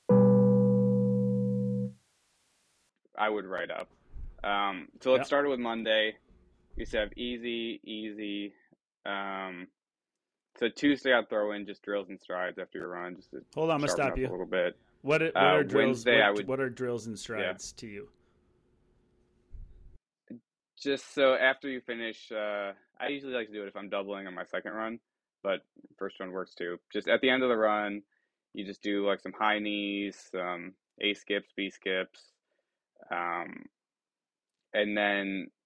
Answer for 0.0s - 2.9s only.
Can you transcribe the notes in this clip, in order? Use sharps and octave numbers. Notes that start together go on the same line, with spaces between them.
B2 G3 B4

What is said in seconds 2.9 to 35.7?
I would write up. Um, so let's yep. start with Monday. You said have easy, easy. Um, so Tuesday I'd throw in just drills and strides after your run. Just hold on, I'm gonna stop you a little bit. What, what are uh, drills? Wednesday, what, I would, what are drills and strides yeah. to you? Just so after you finish, uh, I usually like to do it if I'm doubling on my second run, but first one works too. Just at the end of the run, you just do like some high knees, some A skips, B skips, um, and then